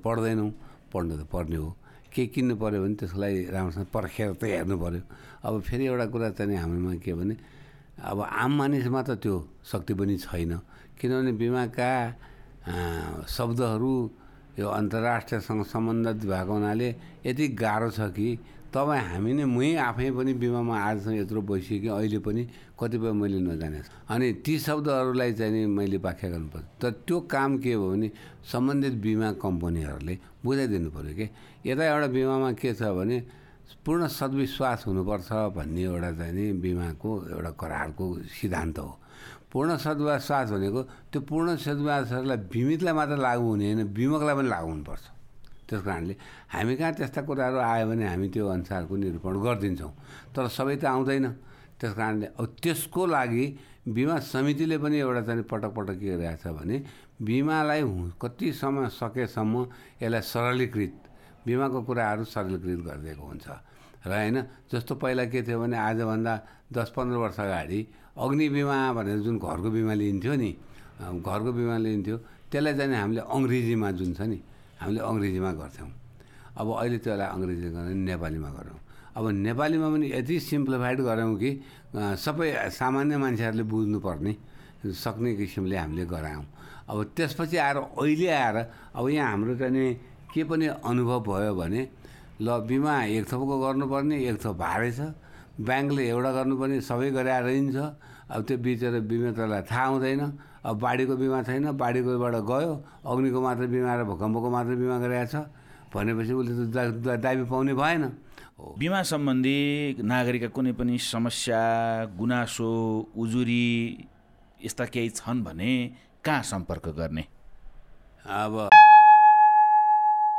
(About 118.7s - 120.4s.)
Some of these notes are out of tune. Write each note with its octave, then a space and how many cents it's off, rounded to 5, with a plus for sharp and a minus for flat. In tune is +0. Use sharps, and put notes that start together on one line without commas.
G#5 +35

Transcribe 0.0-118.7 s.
पढ्दैनौँ पढ्नु त पर्ने हो। केही किन्नु पऱ्यो भने त्यसको लागि राम्रोसँग पर्खेर त हेर्नु पऱ्यो अब फेरि एउटा कुरा चाहिँ हाम्रोमा के भने अब आम मानिसमा त त्यो शक्ति पनि छैन। किनभने बिमाका शब्दहरू यो अन्तर्राष्ट्रियसँग सम्बन्धित भएको हुनाले यति गाह्रो छ कि तपाईँ हामी नै मै आफै पनि बिमामा आजसम्म यत्रो कि अहिले पनि कतिपय मैले नजाने अनि ती शब्दहरूलाई चाहिँ मैले व्याख्या गर्नुपर्छ। तर त्यो काम के भयो भने सम्बन्धित बिमा कम्पनीहरूले बुझाइदिनु पऱ्यो कि? यता एउटा बिमामा के छ भने पूर्ण सद्विश्वास हुनुपर्छ भन्ने एउटा चाहिँ नि बिमाको एउटा करारको सिद्धान्त हो। पूर्ण सद्विश्वास भनेको त्यो पूर्ण सद्विश्वासलाई बिमितलाई मात्र लागु हुने होइन बिमकलाई पनि लागु हुनुपर्छ। त्यस कारणले हामी कहाँ त्यस्ता कुराहरू आयो भने हामी त्यो अनुसारको निरूपण गरिदिन्छौँ। तर सबै त आउँदैन। त्यस कारणले अब त्यसको लागि बिमा समितिले पनि एउटा चाहिँ पटक पटक के गरिरहेको छ भने बिमालाई समय सकेसम्म यसलाई सरलीकृत बिमाको कुराहरू सरलीकृत गरिदिएको हुन्छ। र होइन जस्तो पहिला के थियो भने आजभन्दा दस पन्ध्र वर्ष अगाडि अग्नि बिमा भनेर जुन घरको बिमा लिन्थ्यो नि घरको बिमा लिन्थ्यो त्यसलाई चाहिँ हामीले अङ्ग्रेजीमा जुन छ नि हामीले अङ्ग्रेजीमा गर्थ्यौँ। अब अहिले त्यसलाई अङ्ग्रेजी गरेर नेपालीमा गरौँ। अब नेपालीमा पनि यति सिम्प्लिफाइड गऱ्यौँ कि सबै सामान्य मान्छेहरूले बुझ्नुपर्ने सक्ने किसिमले हामीले गरायौँ। अब त्यसपछि आएर अहिले आएर अब यहाँ हाम्रो चाहिँ के पनि अनुभव भयो भने ल बिमा एक थोपको गर्नुपर्ने एक थोप भाडै छ। ब्याङ्कले एउटा गर्नुपर्ने सबै गराएर रहन्छ अब त्यो बिचरा बिमेतालाई थाहा हुँदैन। अब बाढीको बिमा छैन बाढीकोबाट गयो अग्निको मात्र बिमा र भूकम्पको मात्र बिमा गरिरहेको छ भनेपछि उसले त दाबी पाउने भएन। बिमा सम्बन्धी नागरिकका कुनै पनि समस्या गुनासो उजुरी यस्ता केही छन् भने कहाँ सम्पर्क गर्ने? अब